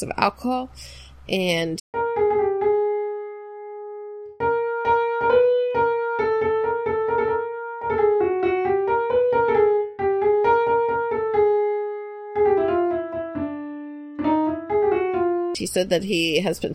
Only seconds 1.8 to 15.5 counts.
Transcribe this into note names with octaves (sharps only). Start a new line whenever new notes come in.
A#4
G#4
G#4
G4
G#4
A#4
A#4
A#4
B4
A#4
A4
A4
A#4
A4
A#4
A4
A#4
A#4
A4
G#4
F#4
F#4
G4
A#4
B4
A#4
A4
G#4
G4
G#4
A#4
A#4
A#4
A4
G#4
G#4
G4
E4
F4
E4
E4
D4
D4
D#4
E4
G#4
G4
F#4
F4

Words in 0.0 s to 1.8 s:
of alcohol. And